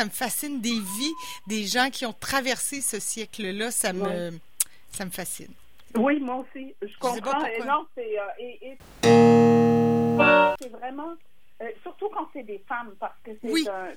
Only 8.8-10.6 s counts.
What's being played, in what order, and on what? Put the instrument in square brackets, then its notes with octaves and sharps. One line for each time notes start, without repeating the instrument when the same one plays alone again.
[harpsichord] A#2 [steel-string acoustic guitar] D#3
[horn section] F#3 D4 A#4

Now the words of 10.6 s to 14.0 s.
c'est vraiment, euh, surtout quand c'est des femmes, parce que c'est un